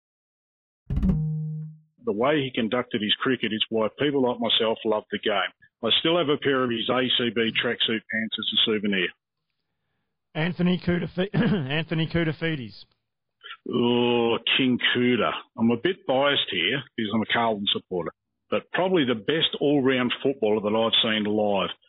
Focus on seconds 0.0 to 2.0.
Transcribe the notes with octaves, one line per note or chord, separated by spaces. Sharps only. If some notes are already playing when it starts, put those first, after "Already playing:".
C#3
C#4
F#3
D#3